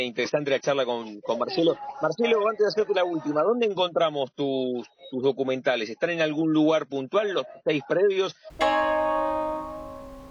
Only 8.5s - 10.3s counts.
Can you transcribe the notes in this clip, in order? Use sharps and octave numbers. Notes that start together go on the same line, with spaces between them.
C4 D#4 C#5 G#5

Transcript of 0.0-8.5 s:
interesante la charla con, con, Marcelo. Marcelo, antes de hacerte la última, ¿dónde encontramos tus, tus documentales? ¿Están en algún lugar puntual los seis previos?